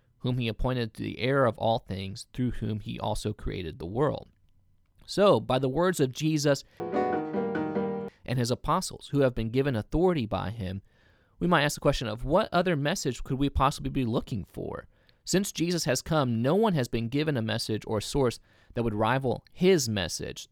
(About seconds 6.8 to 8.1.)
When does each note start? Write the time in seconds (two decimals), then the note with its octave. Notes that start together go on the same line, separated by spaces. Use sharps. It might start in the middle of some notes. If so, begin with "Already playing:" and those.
Already playing: F3 G#3 B3 F#4
6.92 G#3 B3 D4 F#4
7.13 D#3
7.33 G3 A#3
7.55 D#3
7.75 G3 A#3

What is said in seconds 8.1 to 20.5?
and his apostles, who have been given authority by him, we might ask the question of what other message could we possibly be looking for? Since Jesus has come, no one has been given a message or source that would rival his message.